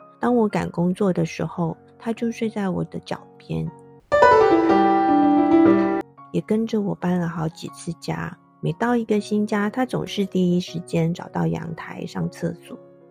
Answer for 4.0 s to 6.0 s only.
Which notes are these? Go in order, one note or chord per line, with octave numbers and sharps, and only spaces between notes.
D5
B4
A4
G4
E4
G3 G4
D4
D4
E4
E4
G3 G4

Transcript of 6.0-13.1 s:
也跟着我搬了好几次家，每到一个新家，他总是第一时间找到阳台上厕所，